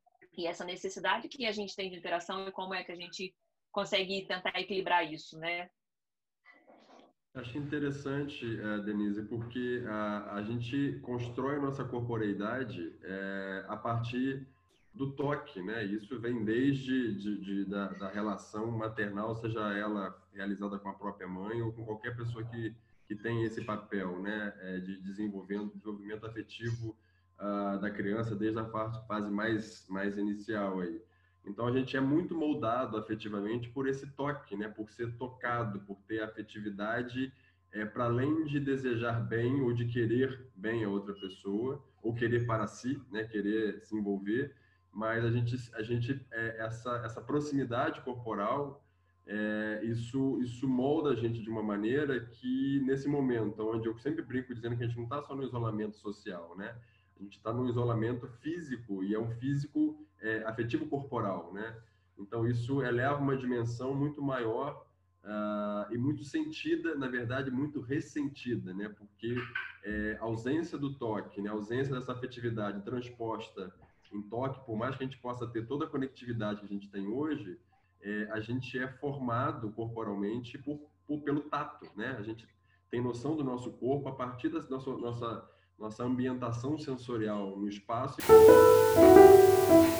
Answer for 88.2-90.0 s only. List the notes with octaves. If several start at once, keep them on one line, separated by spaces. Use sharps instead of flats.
A4
B4
E4
F#4
G4
E4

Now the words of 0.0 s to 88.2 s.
e essa necessidade que a gente tem de interação e como é que a gente consegue tentar equilibrar isso, né? Acho interessante, eh, Denise, porque a, a gente constrói a nossa corporeidade é, a partir do toque, né? Isso vem desde de, de, da, da, relação maternal, seja ela realizada com a própria mãe ou com qualquer pessoa que, que tem esse papel, né? É, de desenvolvimento, desenvolvimento afetivo uh, da criança desde a fase mais, mais inicial aí. Então a gente é muito moldado afetivamente por esse toque, né? Por ser tocado, por ter afetividade é, para além de desejar bem ou de querer bem a outra pessoa ou querer para si, né? Querer se envolver mas a gente, a gente é, essa, essa proximidade corporal, é, isso, isso molda a gente de uma maneira que, nesse momento, onde eu sempre brinco dizendo que a gente não está só no isolamento social, né? A gente está no isolamento físico, e é um físico é, afetivo corporal, né? Então, isso eleva uma dimensão muito maior uh, e muito sentida, na verdade, muito ressentida, né? Porque é, a ausência do toque, né? a ausência dessa afetividade transposta em toque, por mais que a gente possa ter toda a conectividade que a gente tem hoje, é, a gente é formado corporalmente por, por, pelo tato, né? A gente tem noção do nosso corpo a partir da nossa, nossa, nossa ambientação sensorial no espaço